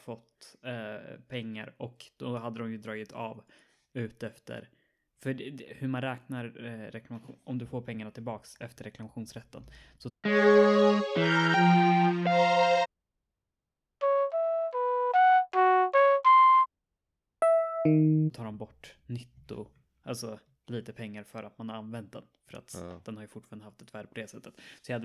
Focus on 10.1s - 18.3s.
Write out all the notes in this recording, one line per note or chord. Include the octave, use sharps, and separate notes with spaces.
G#3 G#4 C#5
E3 A#5 F6 G6
F3 G5
C5 F5 A#5
C#5
E5
B4
F#5
F#4
C#5
C6
E5
D#3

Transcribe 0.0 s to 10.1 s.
fått eh, pengar och då hade de ju dragit av ut efter För det, det, hur man räknar eh, reklamation, om du får pengarna tillbaks efter reklamationsrätten så